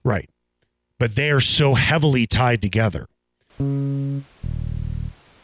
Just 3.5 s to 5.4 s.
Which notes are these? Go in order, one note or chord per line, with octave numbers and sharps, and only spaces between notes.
C#3
D#1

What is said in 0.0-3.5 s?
Right. But they are so heavily tied together.